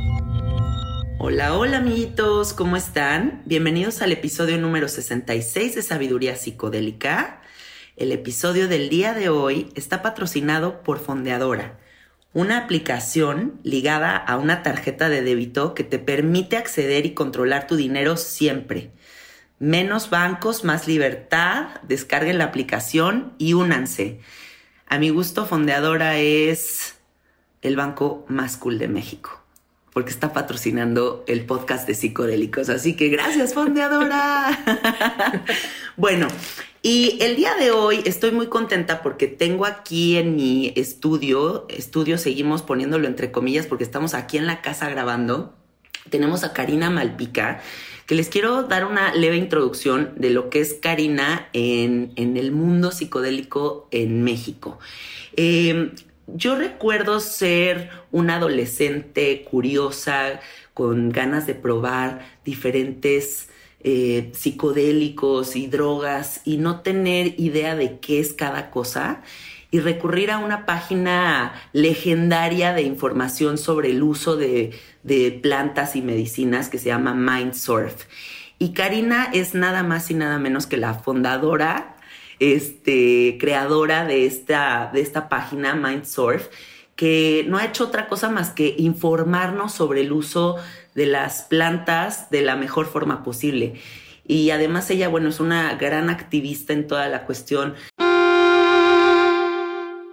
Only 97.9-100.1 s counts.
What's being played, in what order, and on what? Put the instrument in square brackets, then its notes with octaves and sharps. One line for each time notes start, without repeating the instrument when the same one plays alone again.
[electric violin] F4 G4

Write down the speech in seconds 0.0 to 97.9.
Hola, hola amiguitos, ¿cómo están? Bienvenidos al episodio número 66 de Sabiduría Psicodélica. El episodio del día de hoy está patrocinado por Fondeadora, una aplicación ligada a una tarjeta de débito que te permite acceder y controlar tu dinero siempre. Menos bancos, más libertad. Descarguen la aplicación y únanse. A mi gusto, Fondeadora es el banco más cool de México, porque está patrocinando el podcast de psicodélicos. Así que gracias, Fondeadora. bueno, y el día de hoy estoy muy contenta porque tengo aquí en mi estudio, estudio seguimos poniéndolo entre comillas porque estamos aquí en la casa grabando, tenemos a Karina Malpica que les quiero dar una leve introducción de lo que es Karina en, el mundo psicodélico en México. Em, yo recuerdo ser una adolescente curiosa, con ganas de probar diferentes eh, psicodélicos y drogas y no tener idea de qué es cada cosa y recurrir a una página legendaria de información sobre el uso de, plantas y medicinas que se llama MindSurf. Y Karina es nada más y nada menos que la fundadora, este, creadora de esta, de esta página MindSurf, que no ha hecho otra cosa más que informarnos sobre el uso de las plantas de la mejor forma posible. Y además ella, bueno, es una gran activista en toda la cuestión